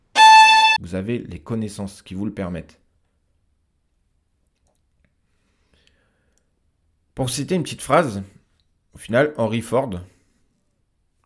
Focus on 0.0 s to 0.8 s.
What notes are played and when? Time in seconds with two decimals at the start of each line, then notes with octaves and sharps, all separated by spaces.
0.16 A5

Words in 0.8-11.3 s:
vous avez les connaissances qui vous le permettent. Pour citer une petite phrase, au final, Henry Ford,